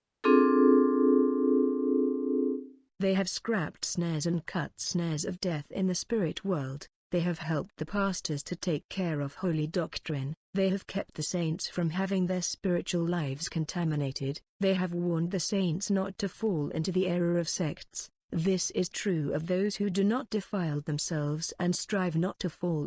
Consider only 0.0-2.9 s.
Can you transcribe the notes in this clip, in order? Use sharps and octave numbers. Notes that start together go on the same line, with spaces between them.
C4 D4 F4 G#4 A4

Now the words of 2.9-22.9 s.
They have scrapped snares and cut snares of death in the spirit world. They have helped the pastors to take care of holy doctrine. They have kept the saints from having their spiritual lives contaminated. They have warned the saints not to fall into the error of sects. This is true of those who do not defile themselves and strive not to fall